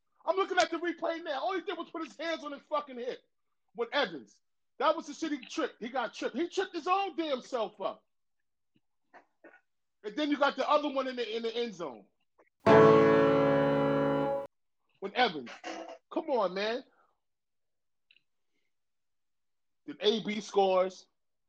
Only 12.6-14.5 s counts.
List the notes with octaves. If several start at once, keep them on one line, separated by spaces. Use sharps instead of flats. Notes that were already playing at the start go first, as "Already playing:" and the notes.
D2 A2 D3 E3 A3 C#4 E4 B5